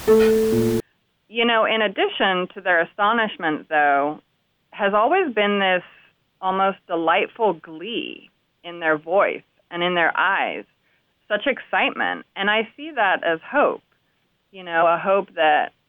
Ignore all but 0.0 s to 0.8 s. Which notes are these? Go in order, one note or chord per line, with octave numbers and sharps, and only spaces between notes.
A3 A4
A#2